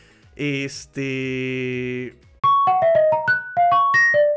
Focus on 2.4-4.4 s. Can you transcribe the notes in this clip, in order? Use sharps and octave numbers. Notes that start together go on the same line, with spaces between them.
C#6
F#5
E5
D#5
A#5
F#6
F5
C#6
A#6
D5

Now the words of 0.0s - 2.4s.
Este...